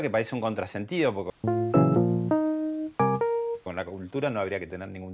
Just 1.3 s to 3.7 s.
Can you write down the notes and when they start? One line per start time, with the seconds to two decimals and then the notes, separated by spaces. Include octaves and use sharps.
1.44 A2 F4
1.74 A#2 C#3 E3 F#3 G#4 E6
1.96 A#2 F3
2.31 D#4
2.99 C3 G3 A#4 G#5 D6
3.21 A#4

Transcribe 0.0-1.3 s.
Que parece un contrasentido, porque